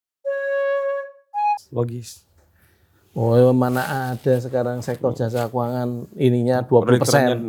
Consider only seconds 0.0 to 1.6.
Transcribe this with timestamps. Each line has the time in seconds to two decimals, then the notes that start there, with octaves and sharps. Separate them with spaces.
0.24 C#5
1.34 G#5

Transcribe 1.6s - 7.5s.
Logis. Oh, mana ada sekarang sektor jasa keuangan ininya 20%. Returnnya,